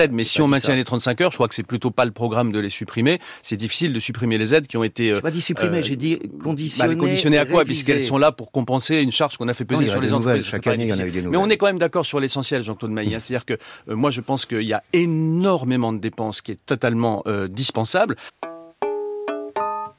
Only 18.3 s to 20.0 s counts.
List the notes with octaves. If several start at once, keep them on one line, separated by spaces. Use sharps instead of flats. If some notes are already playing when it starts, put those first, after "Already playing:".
E3
D4 G#4
D4 E5
G#3 A5 D#6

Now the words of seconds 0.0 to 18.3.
aides. Mais si on maintient les 35 heures, je crois que c'est plutôt pas le programme de les supprimer. C'est difficile de supprimer les aides qui ont été. Je pas dit supprimer, euh, j'ai dit conditionner. Bah, conditionner à quoi Puisqu'elles sont là pour compenser une charge qu'on a fait peser sur les entreprises. Chaque année, il y en a eu des Mais on est quand même d'accord sur l'essentiel, Jean-Claude Maillet. C'est-à-dire que euh, moi, je pense qu'il y a énormément de dépenses qui est totalement euh, dispensable,